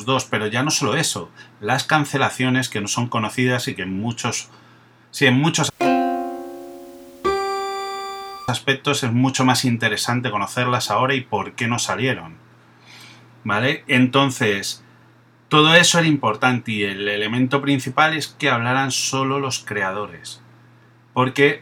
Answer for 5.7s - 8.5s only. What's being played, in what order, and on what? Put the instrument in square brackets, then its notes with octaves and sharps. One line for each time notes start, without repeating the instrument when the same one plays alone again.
[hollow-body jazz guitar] C4 C#4 F4
[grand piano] G4 [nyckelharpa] D6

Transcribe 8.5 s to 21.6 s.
aspectos es mucho más interesante conocerlas ahora y por qué no salieron. ¿Vale? Entonces, todo eso era importante y el elemento principal es que hablaran solo los creadores. Porque